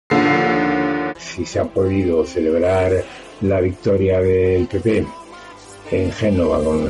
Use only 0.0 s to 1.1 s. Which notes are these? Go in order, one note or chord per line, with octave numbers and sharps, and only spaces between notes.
D#2 D3 F3 C7